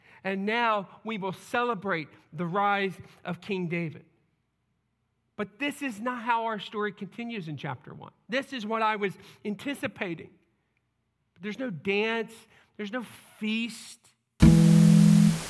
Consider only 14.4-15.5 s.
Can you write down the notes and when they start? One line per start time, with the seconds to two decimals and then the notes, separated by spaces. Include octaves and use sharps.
14.42 E3 G#3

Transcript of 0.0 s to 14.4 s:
and now we will celebrate the rise of King David. But this is not how our story continues in chapter one. This is what I was anticipating. There's no dance, there's no feast,